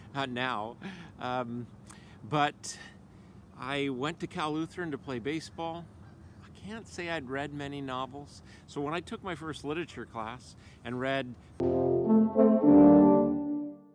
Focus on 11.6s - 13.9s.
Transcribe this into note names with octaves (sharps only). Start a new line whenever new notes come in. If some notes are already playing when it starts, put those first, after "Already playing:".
Already playing: F2 C3 F3
A3
A3 C4
D#2 D3 G3 A#3 D4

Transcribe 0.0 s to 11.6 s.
uh, now. Um, but I went to Cal Lutheran to play baseball I can't say I'd read many novels. So when I took my first literature class and read